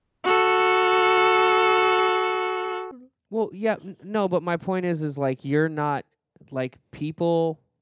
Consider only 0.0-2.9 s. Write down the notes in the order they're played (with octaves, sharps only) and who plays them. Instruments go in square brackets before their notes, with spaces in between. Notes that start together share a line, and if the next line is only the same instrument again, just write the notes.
[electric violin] F#4 A4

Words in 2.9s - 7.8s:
well yeah n- no but my point is is like you're not like people